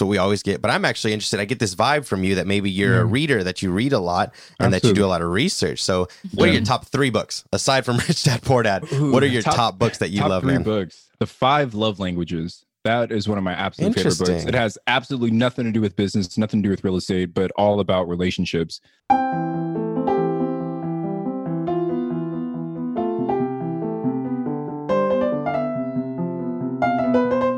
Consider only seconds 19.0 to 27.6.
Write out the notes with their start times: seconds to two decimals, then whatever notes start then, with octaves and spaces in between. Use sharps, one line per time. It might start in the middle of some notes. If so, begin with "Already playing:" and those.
19.10 C4 G5
19.32 E3
19.54 E3
19.75 A3
19.96 C4
20.07 G4
20.17 E3
20.40 C4
20.60 E3
20.83 E3
21.03 G3
21.25 C4
21.46 E3
21.67 E3 F4
21.89 B3
22.10 E3
22.32 B3
22.54 E3
22.75 B3
22.96 A3 F4
23.18 C3
23.29 G4
23.40 C3
23.60 E3
23.82 A3
24.04 C3
24.25 B3
24.46 D3
24.68 D3
24.89 G3 C5
25.10 B3 C5
25.21 D5
25.32 D3
25.46 F5
25.53 B3 E5
25.75 C3
25.96 C3
26.18 F3
26.39 B3
26.60 C3
26.82 B2 F5
26.98 E5
27.04 B3
27.14 B4
27.25 B2
27.31 C5
27.41 C5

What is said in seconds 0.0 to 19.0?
what we always get, but I'm actually interested. I get this vibe from you that maybe you're a Mm. reader, that you read a lot, and that you do a lot of research. So what are your top three books aside from Rich Dad Poor Dad? Ooh, what are your top, books that you top love, three man? books. The Five Love Languages. That is one of my absolute favorite books. It has absolutely nothing to do with business, nothing to do with real estate, but all about relationships.